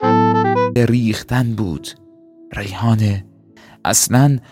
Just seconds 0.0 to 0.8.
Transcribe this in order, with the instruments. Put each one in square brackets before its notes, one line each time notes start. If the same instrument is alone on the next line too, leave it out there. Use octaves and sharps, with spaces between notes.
[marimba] A2 F#3 B3 E4 [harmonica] C4 A4
[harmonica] A4
G4
B4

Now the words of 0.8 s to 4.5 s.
ریختن بود. ریحانه. اصلا